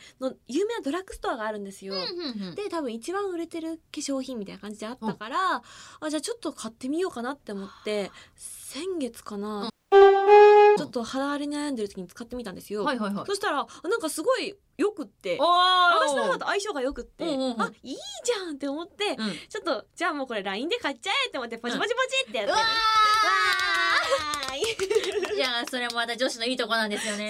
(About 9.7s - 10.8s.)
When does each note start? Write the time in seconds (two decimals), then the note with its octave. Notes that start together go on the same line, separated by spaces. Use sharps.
9.92 G4
10.28 G#4